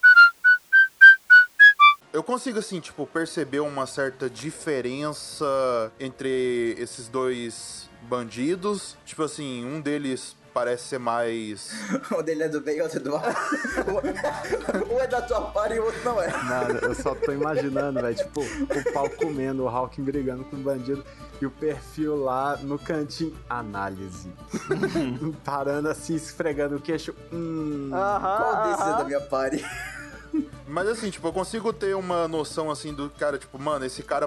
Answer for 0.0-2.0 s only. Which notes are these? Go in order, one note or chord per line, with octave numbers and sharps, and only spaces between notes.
F#6
F6
F#6
G6
G6
F#6
G#6
D6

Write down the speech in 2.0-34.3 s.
Eu consigo, assim, tipo, perceber uma certa diferença entre esses dois bandidos. Tipo assim, um deles parece ser mais. o dele é do bem e o outro é do mal. um é da tua par e o outro não é. Nada, eu só tô imaginando, velho, tipo, o pau comendo, o Hawking brigando com o bandido e o perfil lá no cantinho. Análise. Parando assim, esfregando o queixo. Hum. Qual desses é da minha party? Mas assim, tipo, eu consigo ter uma noção assim do cara, tipo, mano, esse cara